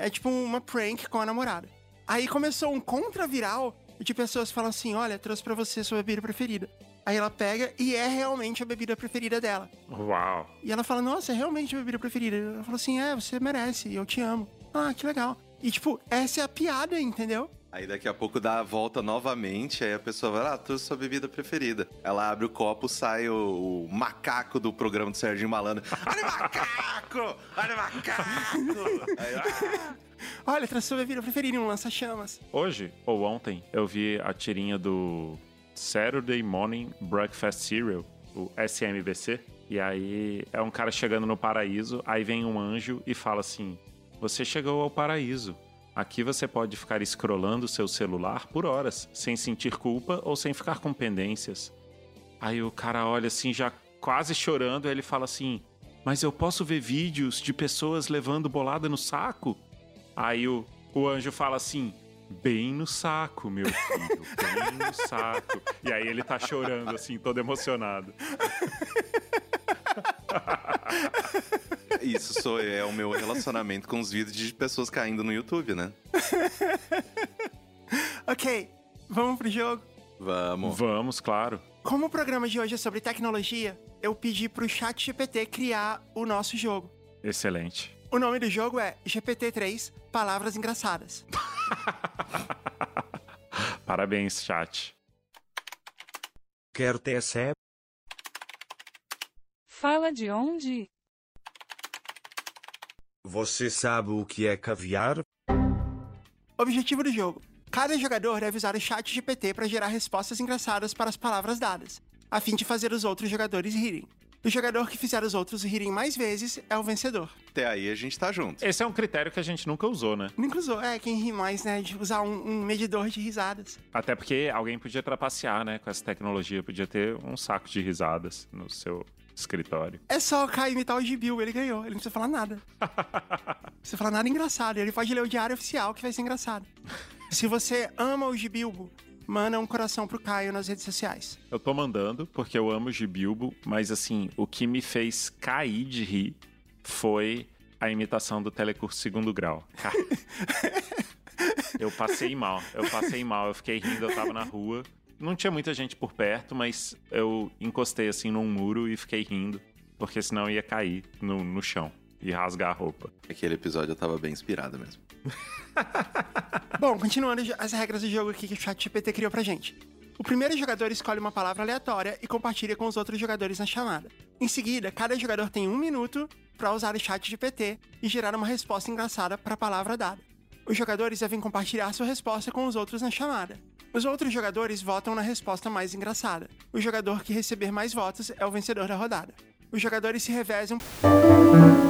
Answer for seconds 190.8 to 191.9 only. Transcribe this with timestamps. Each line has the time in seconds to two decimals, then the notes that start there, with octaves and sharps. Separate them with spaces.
191.04 G2 D5
191.22 E4
191.28 G2
191.41 D4
191.53 E3
191.60 C#4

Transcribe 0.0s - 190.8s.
é tipo uma prank com a namorada. Aí começou um contra-viral de pessoas falam assim: olha, trouxe pra você sua bebida preferida. Aí ela pega e é realmente a bebida preferida dela. Uau! E ela fala, nossa, é realmente a bebida preferida. Ela falou assim, é, você merece, eu te amo. Ah, que legal. E, tipo, essa é a piada, entendeu? Aí daqui a pouco dá a volta novamente, aí a pessoa vai lá, ah, trouxe sua bebida preferida. Ela abre o copo, sai o, o macaco do programa do Serginho Malandro. Olha o macaco! Olha o macaco! Aí, ah, Olha, trouxe sua bebida preferida, um lança-chamas. Hoje, ou ontem, eu vi a tirinha do Saturday Morning Breakfast Cereal, o SMBC. E aí é um cara chegando no paraíso, aí vem um anjo e fala assim: Você chegou ao paraíso. Aqui você pode ficar escrolando seu celular por horas, sem sentir culpa ou sem ficar com pendências. Aí o cara olha assim, já quase chorando, ele fala assim: Mas eu posso ver vídeos de pessoas levando bolada no saco? Aí o, o anjo fala assim: Bem no saco, meu filho, bem no saco. E aí ele tá chorando, assim, todo emocionado. Isso sou eu, é o meu relacionamento com os vídeos de pessoas caindo no YouTube, né? Ok, vamos pro jogo. Vamos. Vamos, claro. Como o programa de hoje é sobre tecnologia, eu pedi pro chat GPT criar o nosso jogo. Excelente. O nome do jogo é GPT-3 Palavras Engraçadas. Parabéns, chat. Quer TSE? Fala de onde? Você sabe o que é caviar? Objetivo do jogo: cada jogador deve usar o chat GPT para gerar respostas engraçadas para as palavras dadas, a fim de fazer os outros jogadores rirem. O jogador que fizer os outros rirem mais vezes é o vencedor. Até aí a gente tá junto. Esse é um critério que a gente nunca usou, né? Nunca usou, é, quem ri mais, né, de usar um, um medidor de risadas. Até porque alguém podia trapacear, né, com essa tecnologia. Podia ter um saco de risadas no seu escritório. É só o Caio imitar o Gibil, ele ganhou, ele não precisa falar nada. Não precisa falar nada engraçado, ele pode ler o diário oficial que vai ser engraçado. Se você ama o Gibilbo, manda um coração pro Caio nas redes sociais. Eu tô mandando porque eu amo Gibilbo, mas assim, o que me fez cair de rir foi a imitação do Telecurso Segundo Grau. Eu passei mal, eu passei mal, eu fiquei rindo, eu tava na rua. Não tinha muita gente por perto, mas eu encostei assim num muro e fiquei rindo, porque senão eu ia cair no, no chão e rasgar a roupa. Aquele episódio eu tava bem inspirado mesmo. Bom, continuando as regras do jogo aqui que o chat GPT criou pra gente. O primeiro jogador escolhe uma palavra aleatória e compartilha com os outros jogadores na chamada. Em seguida, cada jogador tem um minuto para usar o chat GPT e gerar uma resposta engraçada para a palavra dada. Os jogadores devem compartilhar sua resposta com os outros na chamada. Os outros jogadores votam na resposta mais engraçada. O jogador que receber mais votos é o vencedor da rodada. Os jogadores se revezam